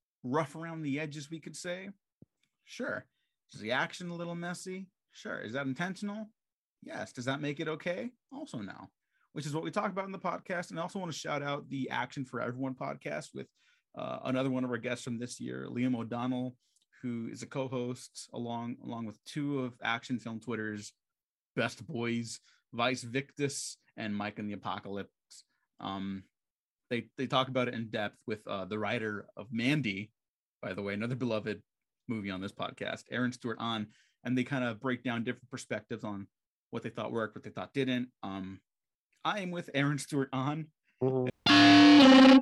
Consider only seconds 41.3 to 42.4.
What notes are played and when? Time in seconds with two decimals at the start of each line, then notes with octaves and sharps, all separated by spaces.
41.47 D4 F5
41.98 C4 C#4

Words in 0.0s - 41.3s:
rough around the edges? We could say. Sure. Is the action a little messy? Sure. Is that intentional? Yes. Does that make it okay? Also, no. Which is what we talked about in the podcast. And I also want to shout out the Action for Everyone podcast with uh, another one of our guests from this year, Liam O'Donnell, who is a co-host along along with two of Action Film Twitter's best boys, Vice Victus and Mike and the Apocalypse. Um, they they talk about it in depth with uh, the writer of Mandy, by the way, another beloved movie on this podcast, Aaron Stewart-Ahn, and they kind of break down different perspectives on what they thought worked, what they thought didn't. Um, I am with Aaron Stewart-Ahn Mhm.